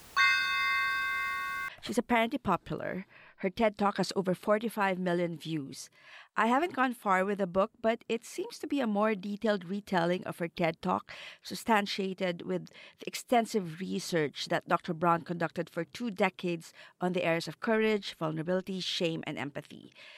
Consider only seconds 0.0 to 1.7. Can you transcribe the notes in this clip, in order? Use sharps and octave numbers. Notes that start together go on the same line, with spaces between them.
C#6 F#6 G6 A#6 C7